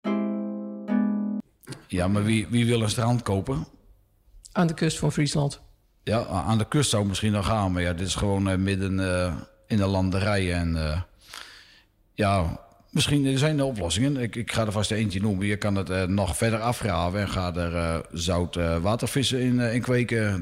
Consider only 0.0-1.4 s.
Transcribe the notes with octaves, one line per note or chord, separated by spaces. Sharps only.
G#3 C4 E4 G4 C5
G#3 B3 D4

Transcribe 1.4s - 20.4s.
Ja, maar wie, wie wil een strand kopen? Aan de kust van Friesland. Ja, aan de kust zou misschien nog gaan. Maar ja, dit is gewoon uh, midden uh, in de landerij. En ja, misschien zijn er oplossingen. Ik, ik ga er vast eentje noemen. Je kan het nog verder afgraven en ga er zout watervissen in, in kweken.